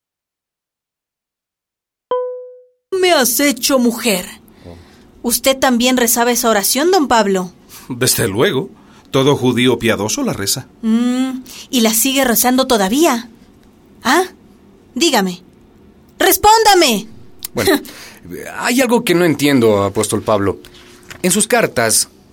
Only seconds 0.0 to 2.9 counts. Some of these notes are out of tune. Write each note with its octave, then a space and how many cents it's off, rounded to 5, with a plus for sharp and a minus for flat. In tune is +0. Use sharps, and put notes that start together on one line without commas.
B4 +20